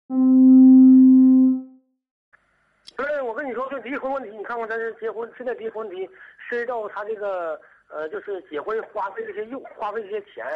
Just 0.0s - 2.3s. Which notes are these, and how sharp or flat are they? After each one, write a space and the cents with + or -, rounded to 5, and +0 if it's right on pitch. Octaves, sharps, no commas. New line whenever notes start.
C4 -15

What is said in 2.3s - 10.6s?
所以我跟你说，这离婚问题，你看看他这结婚，现在离婚问题涉及到他这个呃，就是结婚花费这些用花费这些钱。